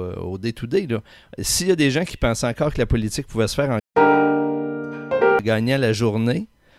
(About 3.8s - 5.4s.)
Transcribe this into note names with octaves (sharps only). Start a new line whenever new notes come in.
D3 G3 A#3 D#4 G4 A#4
C5
G4 A#4